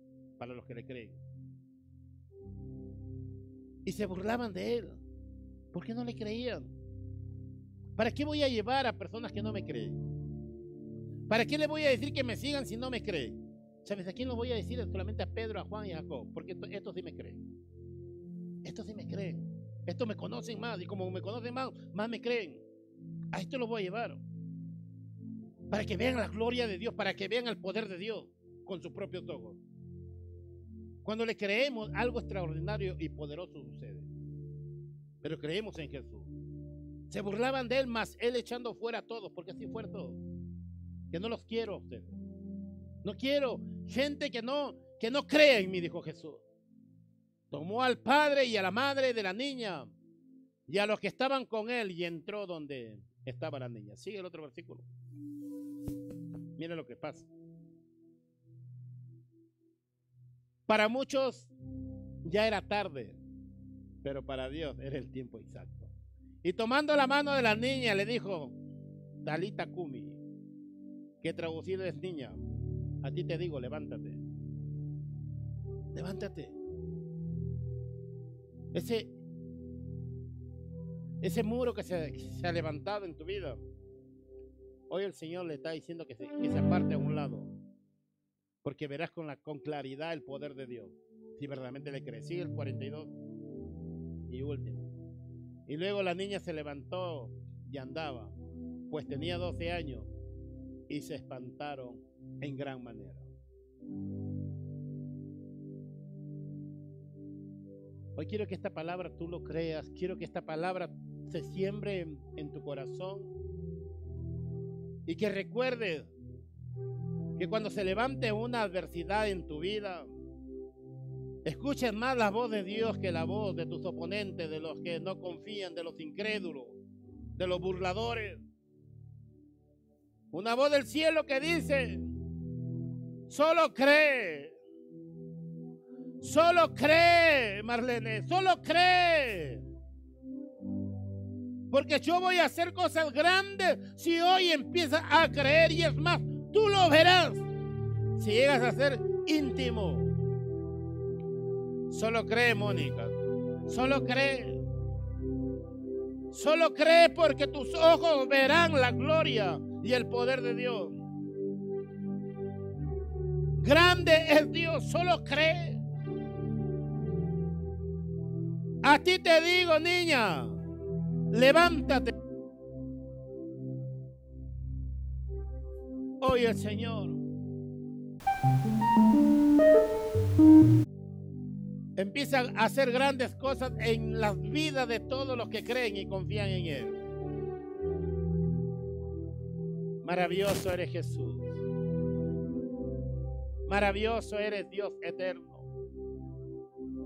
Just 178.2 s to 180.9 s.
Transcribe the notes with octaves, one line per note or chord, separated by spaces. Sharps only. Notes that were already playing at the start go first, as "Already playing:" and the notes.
G5
C3
A3
A#5
A3
D4
D#5
A4
A4
G2
D#4
A#2